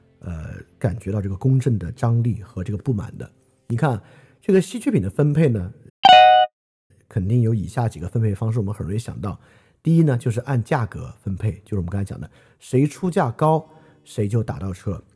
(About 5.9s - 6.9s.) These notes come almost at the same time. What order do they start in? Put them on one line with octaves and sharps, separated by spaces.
G5 F#5 D#5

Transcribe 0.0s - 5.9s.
呃感觉到这个公正的张力和这个不满的。你看这个稀缺品的分配呢，